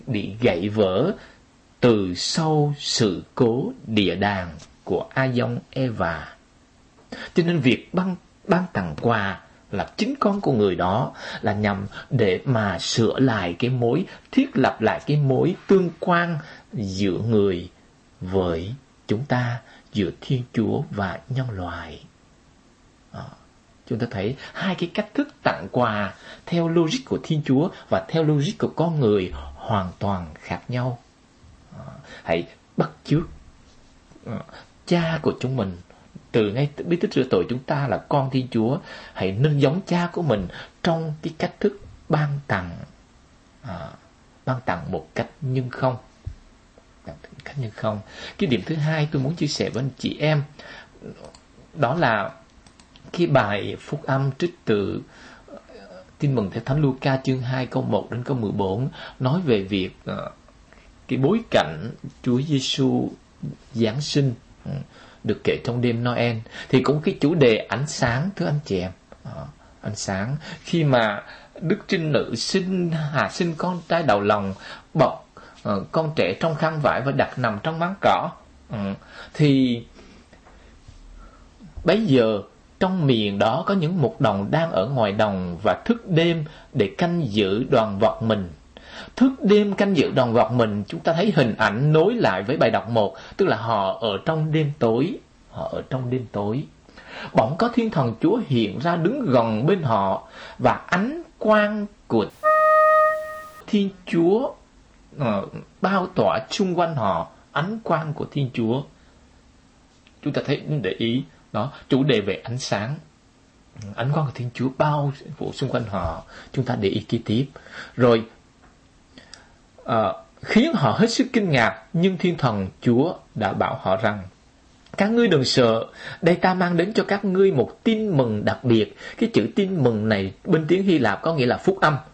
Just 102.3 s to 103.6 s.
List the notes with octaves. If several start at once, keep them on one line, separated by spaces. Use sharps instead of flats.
D#5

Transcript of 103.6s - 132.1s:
thiên chúa uh, bao tỏa chung quanh họ ánh quang của thiên chúa. Chúng ta thấy để ý đó chủ đề về ánh sáng. Ánh quang của thiên chúa bao phủ xung quanh họ. Chúng ta để ý kế tiếp. rồi uh, khiến họ hết sức kinh ngạc nhưng thiên thần chúa đã bảo họ rằng các ngươi đừng sợ, đây ta mang đến cho các ngươi một tin mừng đặc biệt. Cái chữ tin mừng này bên tiếng Hy Lạp có nghĩa là phúc âm,